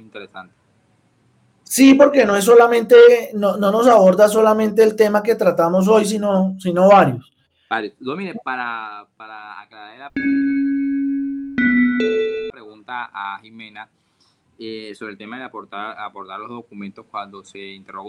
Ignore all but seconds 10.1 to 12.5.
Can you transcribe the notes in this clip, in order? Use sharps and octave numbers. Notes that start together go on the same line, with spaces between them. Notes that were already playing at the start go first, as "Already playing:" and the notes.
C#4
B3
A4